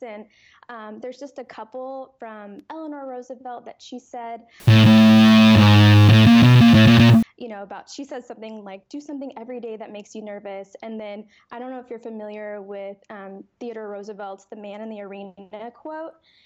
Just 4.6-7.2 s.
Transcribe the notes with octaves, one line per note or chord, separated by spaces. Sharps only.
A2
A2
G#2
A2
A#2
B2
A#2
A2
A#2
A#2